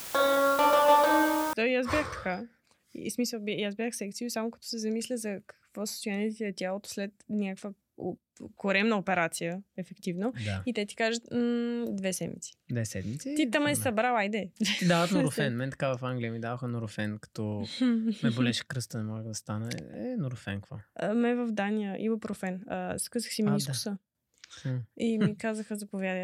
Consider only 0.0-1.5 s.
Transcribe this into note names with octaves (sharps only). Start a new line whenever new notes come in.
C#4
D4
D4
D4
D#4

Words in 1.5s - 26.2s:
Да, и аз бях така. И смисъл, аз бях секцио, само като се замисля за какво състояние ти е тялото след някаква коремна операция, ефективно. Да. И те ти кажат, м- две седмици. Две седмици. Ти там е Да. събрал, айде. Ти дават норофен. Мен така в Англия ми даваха норофен, като ме болеше кръста, не мога да стане. Е, норофен, какво? Ме в Дания, ибупрофен. Скъсах си да. менискуса. М. И ми казаха, заповядай.